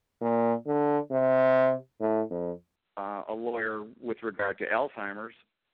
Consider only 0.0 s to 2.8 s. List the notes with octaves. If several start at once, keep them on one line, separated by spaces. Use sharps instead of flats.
A#2
D3
C3
A2
F2